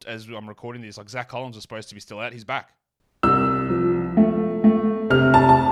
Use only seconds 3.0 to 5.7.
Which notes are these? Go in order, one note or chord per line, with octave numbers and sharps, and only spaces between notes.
C2 E6
F3
A3
A3
C3 F6
A5
A5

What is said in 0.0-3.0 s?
as I'm recording this. Like Zach Collins was supposed to be still out. He's back.